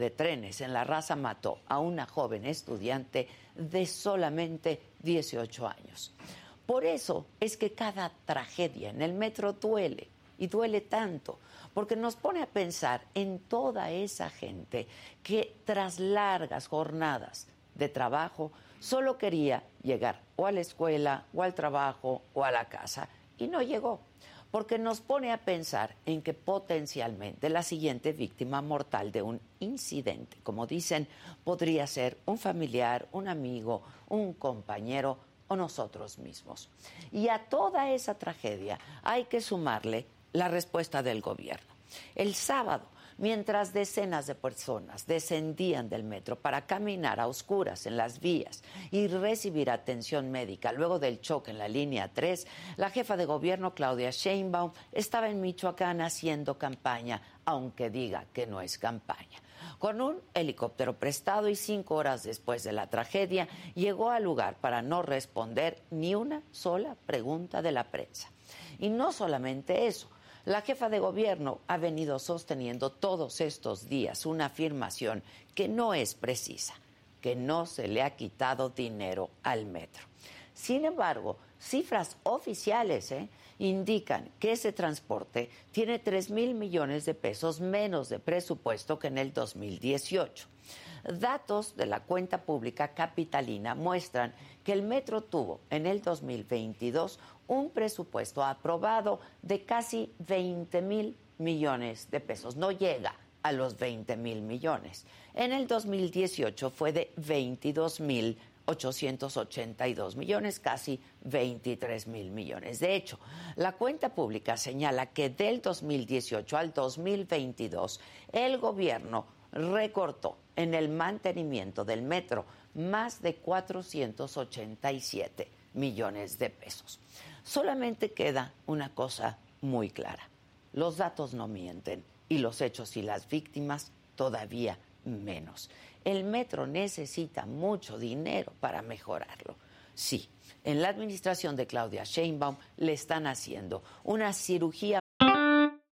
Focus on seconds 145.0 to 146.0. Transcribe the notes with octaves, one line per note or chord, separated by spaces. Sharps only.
C4
G4
D4